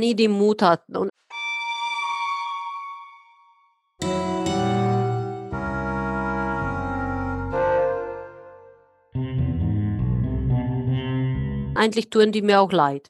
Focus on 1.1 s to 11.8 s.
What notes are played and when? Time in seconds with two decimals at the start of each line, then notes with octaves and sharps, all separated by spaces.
1.32 A#5 D6
2.01 C#6
4.02 F#3 E4
4.46 A#2 G3 F#5
5.52 C2 C#4 E4 A#4
6.61 F#1 C4
7.52 D4 F4 A#4 C5
9.15 C3
9.38 E2
9.61 G#2
9.99 B1
10.24 C3
10.50 B2
10.67 C3
10.87 C3
11.35 C#2